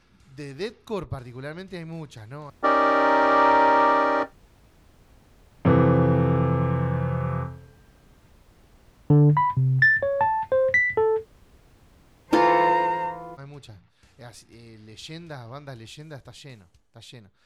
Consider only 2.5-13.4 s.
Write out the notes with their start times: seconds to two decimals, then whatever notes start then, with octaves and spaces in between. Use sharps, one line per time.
2.63 C#4 D#4 G4 A#4 D5
5.65 F2 C3 E3
9.10 D3
9.37 B5
9.57 C3
9.82 A6
10.03 C#5
10.21 A5
10.52 C5
10.74 B6
10.97 A4
12.33 E3 F4 A4 C5 A#5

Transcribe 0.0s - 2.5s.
De deathcore particularmente hay muchas, ¿no?